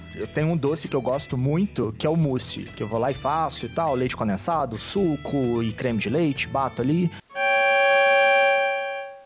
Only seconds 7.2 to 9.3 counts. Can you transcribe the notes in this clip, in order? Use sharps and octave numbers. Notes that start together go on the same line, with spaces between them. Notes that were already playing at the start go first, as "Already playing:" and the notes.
C#5 G5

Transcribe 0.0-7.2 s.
Eu tenho um doce que eu gosto muito, que é o mousse, que eu vou lá e faço e tal, leite condensado, suco e creme de leite, bato ali.